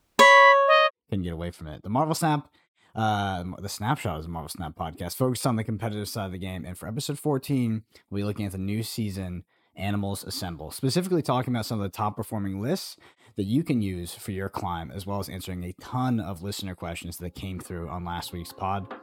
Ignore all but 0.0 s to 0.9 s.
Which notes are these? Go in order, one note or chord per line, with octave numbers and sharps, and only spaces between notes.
C#5 B5
D#5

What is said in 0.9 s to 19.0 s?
Couldn't get away from it. The Marvel Snap, uh, the Snapshot is a Marvel Snap podcast focused on the competitive side of the game. And for episode 14, we'll be looking at the new season, Animals Assemble, specifically talking about some of the top performing lists that you can use for your climb, as well as answering a ton of listener questions that came through on last week's pod.